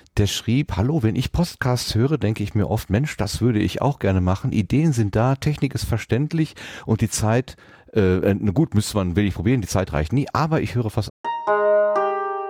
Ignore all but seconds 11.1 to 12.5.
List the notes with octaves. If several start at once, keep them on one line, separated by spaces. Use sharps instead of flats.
A#5
G#3
G4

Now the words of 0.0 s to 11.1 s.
der schrieb, hallo, wenn ich Podcasts höre, denke ich mir oft, Mensch, das würde ich auch gerne machen. Ideen sind da, Technik ist verständlich und die Zeit äh, na gut, müsste man wirklich probieren, die Zeit reicht nie, aber ich höre fast